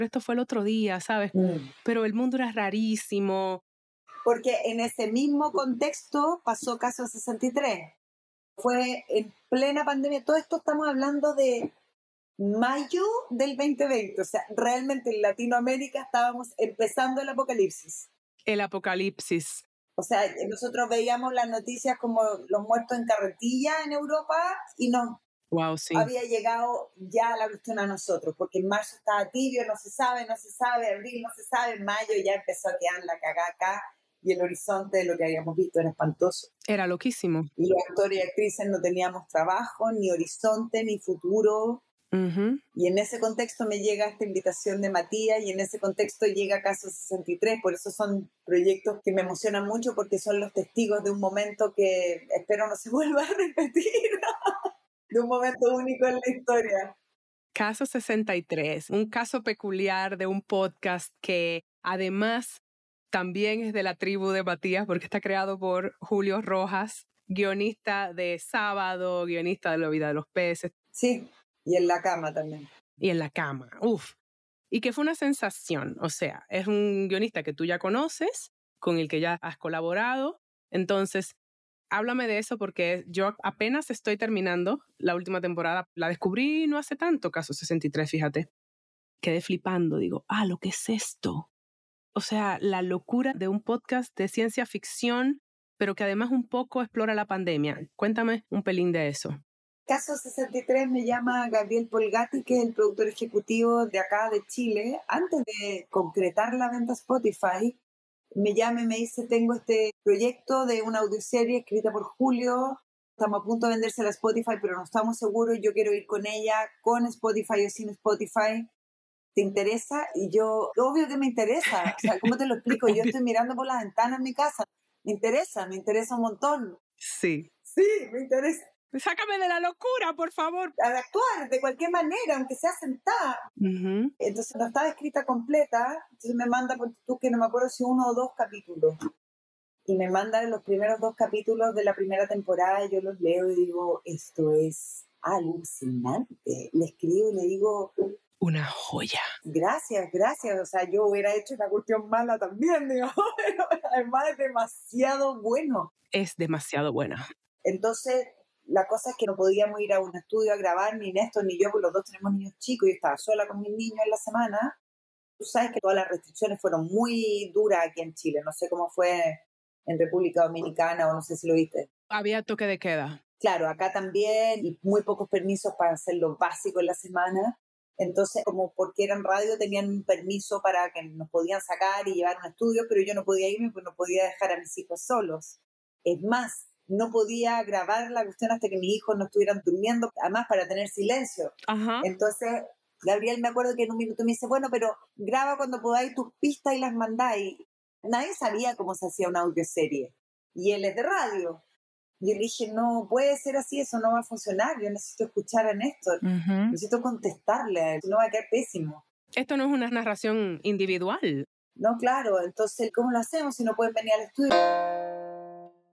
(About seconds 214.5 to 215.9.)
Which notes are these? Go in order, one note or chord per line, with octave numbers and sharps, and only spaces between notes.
F3 D#4 F4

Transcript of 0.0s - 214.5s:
esto fue el otro día, ¿sabes? Mm. Pero el mundo era rarísimo. Porque en ese mismo contexto pasó caso 63. Fue en plena pandemia. Todo esto estamos hablando de mayo del 2020. O sea, realmente en Latinoamérica estábamos empezando el apocalipsis. El apocalipsis. O sea, nosotros veíamos las noticias como los muertos en carretilla en Europa y no wow, sí. había llegado ya la cuestión a nosotros, porque en marzo estaba tibio, no se sabe, no se sabe, abril no se sabe, en mayo ya empezó a quedar la cagada acá y el horizonte de lo que habíamos visto era espantoso. Era loquísimo. Y los actores y actrices no teníamos trabajo, ni horizonte, ni futuro Y en ese contexto me llega esta invitación de Matías y en ese contexto llega Caso 63. Por eso son proyectos que me emocionan mucho porque son los testigos de un momento que espero no se vuelva a repetir, de un momento único en la historia. Caso 63, un caso peculiar de un podcast que además también es de la tribu de Matías porque está creado por Julio Rojas, guionista de Sábado, guionista de La vida de los peces. Sí, y en la cama también. Y en la cama, uf. Y que fue una sensación, o sea, es un guionista que tú ya conoces, con el que ya has colaborado. Entonces, háblame de eso porque yo apenas estoy terminando la última temporada. La descubrí no hace tanto, caso 63, fíjate. Quedé flipando, digo, ah, lo que es esto. O sea, la locura de un podcast de ciencia ficción, pero que además un poco explora la pandemia. Cuéntame un pelín de eso. Caso 63 me llama Gabriel Polgati, que es el productor ejecutivo de acá de Chile. Antes de concretar la venta Spotify, me llama y me dice, tengo este proyecto de una audioserie escrita por Julio, estamos a punto de venderse a Spotify, pero no estamos seguros, yo quiero ir con ella, con Spotify o sin Spotify. ¿Te interesa? Y yo, obvio que me interesa. O sea, ¿cómo te lo explico? Yo estoy mirando por la ventana en mi casa. Me interesa, me interesa un montón. Sí. Sí, me interesa. Sácame de la locura, por favor. A actuar de cualquier manera, aunque sea sentada. Entonces no estaba escrita completa, entonces me manda, por tú que no me acuerdo si uno o dos capítulos. Y me mandan los primeros dos capítulos de la primera temporada, y yo los leo y digo, esto es alucinante. Le escribo y le digo, una joya. Gracias, gracias. O sea, yo hubiera hecho una cuestión mala también, digo, además es demasiado bueno. Es demasiado buena. Entonces, la cosa es que no podíamos ir a un estudio a grabar, ni Néstor ni yo, porque los dos tenemos niños chicos y estaba sola con mis niños en la semana. Tú sabes que todas las restricciones fueron muy duras aquí en Chile. No sé cómo fue en República Dominicana o no sé si lo viste. Había toque de queda. Claro, acá también y muy pocos permisos para hacer lo básico en la semana. Entonces, como porque eran radio, tenían un permiso para que nos podían sacar y llevar a un estudio, pero yo no podía irme porque no podía dejar a mis hijos solos. Es más, no podía grabar la cuestión hasta que mis hijos no estuvieran durmiendo, además para tener silencio. Entonces, Gabriel me acuerdo que en un minuto me dice, bueno, pero graba cuando podáis tus pistas y las mandáis. Nadie sabía cómo se hacía una audioserie. Y él es de radio. Y le dije, no puede ser así, eso no va a funcionar. Yo necesito escuchar a Néstor. Necesito contestarle a él, no va a quedar pésimo. Esto no es una narración individual. No, claro. Entonces, ¿cómo lo hacemos si no pueden venir al estudio?